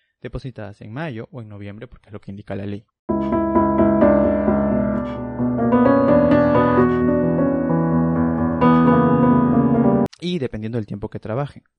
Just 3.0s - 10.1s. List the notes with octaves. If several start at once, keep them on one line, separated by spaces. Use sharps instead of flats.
C#2 E4
C#2 E4
C#2 E4
C#2 E4
C#2 D4
C#2
C#2
B2
B2
B2
B2
B2 A#3
B3
B2 C#4
E2 D4
B2 D4
B2 B3
E2 F#4
E2
D4
E3
C#4
E3
E3
E2
E2
E2
E3 B3
C#3 B3
A#3
C#3
B3
D2
C#3 A#3
C#3 A#3
G3